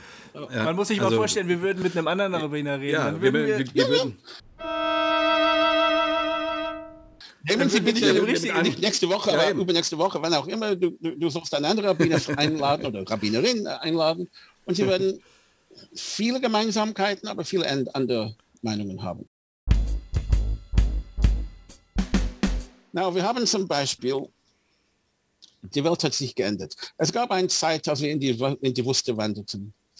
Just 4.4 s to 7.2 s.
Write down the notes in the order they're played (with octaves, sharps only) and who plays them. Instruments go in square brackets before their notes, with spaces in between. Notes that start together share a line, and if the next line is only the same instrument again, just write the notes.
[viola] D#4 E5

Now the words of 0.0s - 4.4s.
Ähm, ja, Man muss sich also, mal vorstellen, wir würden mit einem anderen Rabbiner reden. Ja, wir, wir, wir, wir würden.